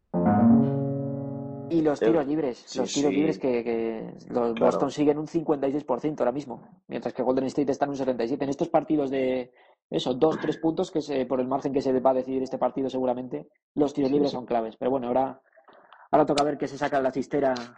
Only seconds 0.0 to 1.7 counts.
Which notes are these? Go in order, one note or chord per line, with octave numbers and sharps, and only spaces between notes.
F2
G#2
A#2
C#3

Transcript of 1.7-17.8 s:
y los el- tiros libres, Sí, los tiros sí. libres que, que los Claro. Boston siguen un 56% ahora mismo, mientras que Golden State está en un 77%. En estos partidos de eso, dos, tres puntos, que es eh, por el margen que se va a decidir este partido seguramente, los tiros Sí, libres son claves. Pero bueno, ahora, ahora toca ver qué se saca de la cistera